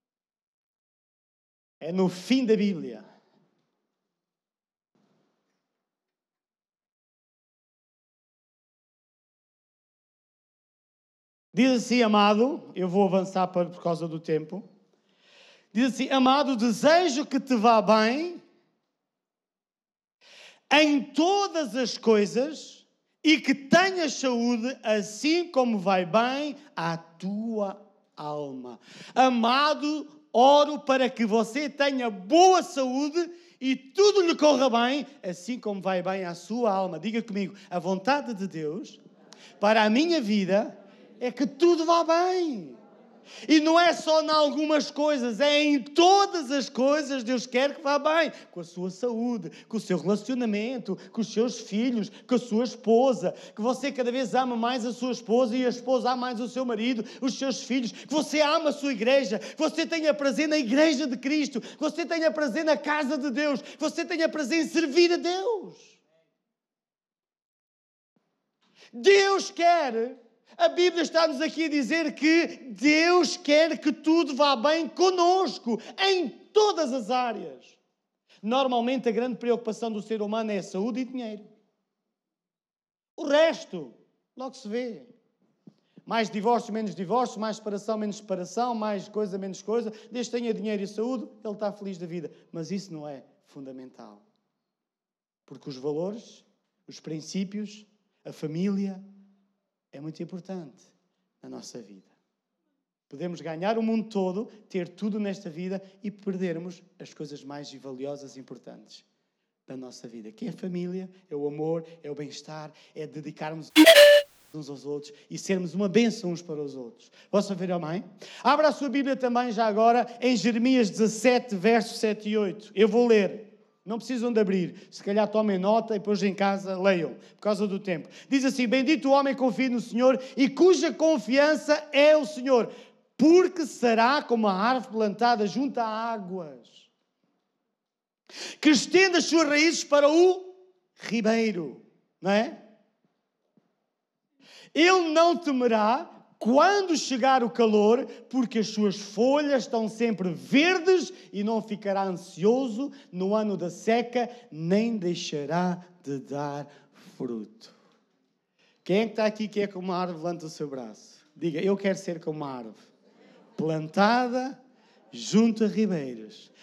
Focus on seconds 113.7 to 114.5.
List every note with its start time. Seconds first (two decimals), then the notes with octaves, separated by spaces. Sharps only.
113.76 D#4
113.86 E5
113.95 D5